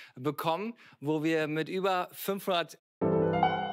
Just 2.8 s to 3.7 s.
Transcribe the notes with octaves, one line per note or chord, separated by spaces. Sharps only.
G2 E3 G3 C4 E4 A4
A4
B4
F5
F#5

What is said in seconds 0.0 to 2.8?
bekommen, wo wir mit über 500